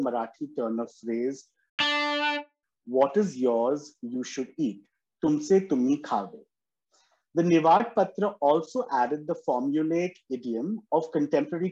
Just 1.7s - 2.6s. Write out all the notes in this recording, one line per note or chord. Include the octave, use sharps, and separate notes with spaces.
D4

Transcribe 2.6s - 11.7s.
what is yours, you should eat. Tumse tumi khave. The Nivad Patra also added the formulaic idiom of contemporary